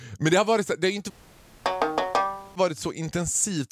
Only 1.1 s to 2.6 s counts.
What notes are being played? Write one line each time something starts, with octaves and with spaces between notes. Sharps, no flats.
F#3
D#3
F#3
G3